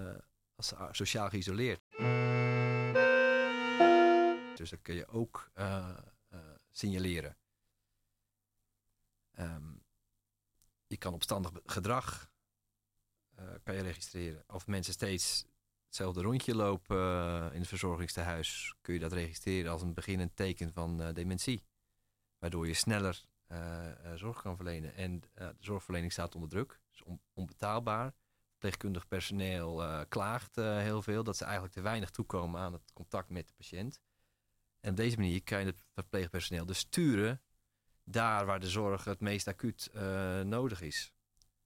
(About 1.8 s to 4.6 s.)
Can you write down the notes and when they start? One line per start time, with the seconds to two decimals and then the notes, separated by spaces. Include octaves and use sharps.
1.95 B2 A4
2.95 B3 A#4 C5
3.80 F4